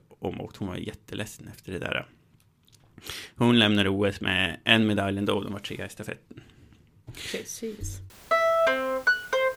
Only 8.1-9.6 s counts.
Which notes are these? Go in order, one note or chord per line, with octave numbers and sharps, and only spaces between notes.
E5
C4
F#6
C5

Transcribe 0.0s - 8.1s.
omåkt. Hon var jätteledsen efter det där. Hon lämnade OS med en medalj ändå. De var trea i stafetten. Precis.